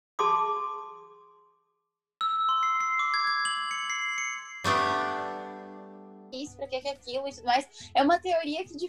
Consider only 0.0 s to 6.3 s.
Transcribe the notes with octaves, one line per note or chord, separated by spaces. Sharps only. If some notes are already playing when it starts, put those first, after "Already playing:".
G#4 A5 C6 D6 D#6
E6
C6
C7
C7
D6
G#6
G#6
F#7
C#7
C7
C#7
G3 A3 B3 D4